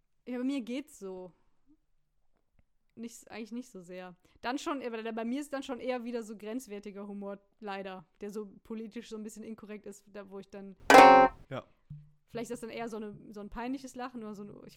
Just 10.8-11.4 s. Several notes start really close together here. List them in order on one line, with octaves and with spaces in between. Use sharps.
C#3 C4 F#3